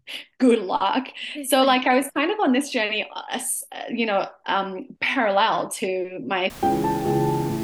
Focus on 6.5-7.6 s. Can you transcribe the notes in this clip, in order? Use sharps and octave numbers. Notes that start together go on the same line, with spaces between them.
C#2 C#3 E3 G5
A5
C#2 C#3 E3
A2